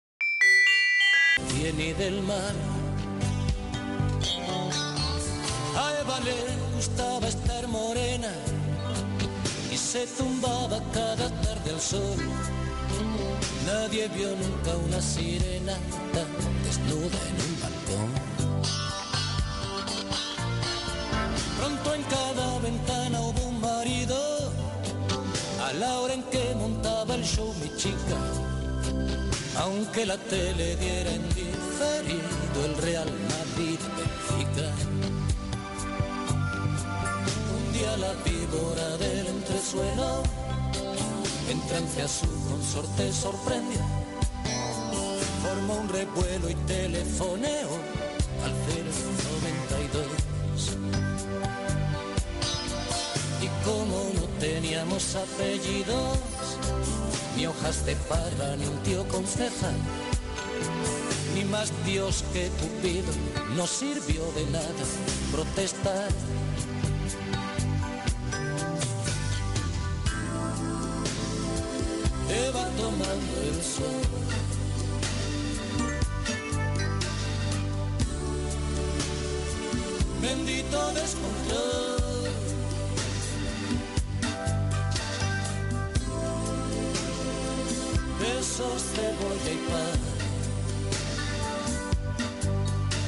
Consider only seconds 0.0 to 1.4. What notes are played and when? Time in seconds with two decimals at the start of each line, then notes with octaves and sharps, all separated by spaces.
0.21 D7
0.41 B6
0.67 F7
1.00 G7
1.13 G#6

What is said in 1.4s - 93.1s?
bien y del mal. Le gustaba estar morena y se zumbaba cada tarde al sol. Nadie vio nunca una sirena tan desnuda en un balcón. Pronto en cada ventana hubo un marido, a la hora en que montaba el show mi chica. Aunque la tele diera en diferido el Real Madrid Benfica. La víbora del entresuelo, en trance a su consorte sorprendió. Formó un revuelo y telefoneó al 092. Y como no teníamos apellidos, ni hojas de parra, ni un tío con ceja, ni más Dios que Cupido, no sirvió de nada protestar. Eva tomando el sol. Bendito descontrol. besos, cebolla y pan.